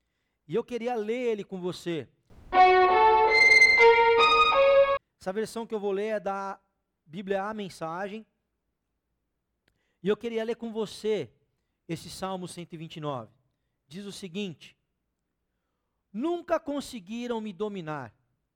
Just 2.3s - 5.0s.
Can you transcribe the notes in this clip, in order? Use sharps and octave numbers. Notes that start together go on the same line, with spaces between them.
F#4
A4
C7
A#4
D#6
C#5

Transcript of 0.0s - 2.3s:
E eu queria ler ele com você.